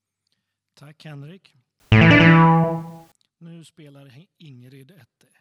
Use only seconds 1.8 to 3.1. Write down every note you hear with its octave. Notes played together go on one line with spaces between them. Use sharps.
A2
E3
D4
E3